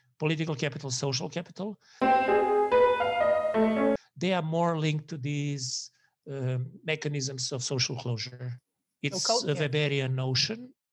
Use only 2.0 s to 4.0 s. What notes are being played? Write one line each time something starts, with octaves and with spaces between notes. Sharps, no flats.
C4
G#4
B4
F5
D#5
A3
C#4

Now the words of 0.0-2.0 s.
political capital, social capital,